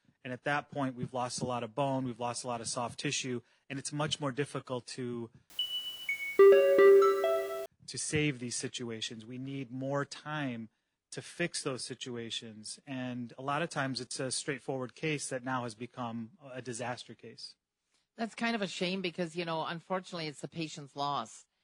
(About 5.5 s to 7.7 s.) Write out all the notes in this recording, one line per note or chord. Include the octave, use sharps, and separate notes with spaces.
F#7
C#7
G4
C#5
G4
E6
E5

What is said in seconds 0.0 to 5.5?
And at that point, we've lost a lot of bone, we've lost a lot of soft tissue, and it's much more difficult to